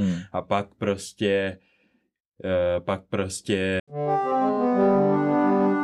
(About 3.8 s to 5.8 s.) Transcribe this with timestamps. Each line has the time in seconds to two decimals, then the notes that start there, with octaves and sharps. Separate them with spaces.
3.90 D3
4.07 G4
4.24 C4
4.41 G#3
4.58 B3
4.74 G3
4.92 D3
5.09 D4
5.26 B3
5.43 G3
5.60 D4